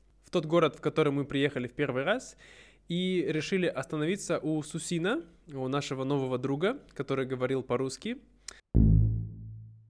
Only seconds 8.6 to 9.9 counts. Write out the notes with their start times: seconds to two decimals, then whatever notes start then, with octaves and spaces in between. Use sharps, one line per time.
8.75 A1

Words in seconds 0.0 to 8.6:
в тот город, в который мы приехали в первый раз, и решили остановиться у Сусина, у нашего нового друга, который говорил по-русски.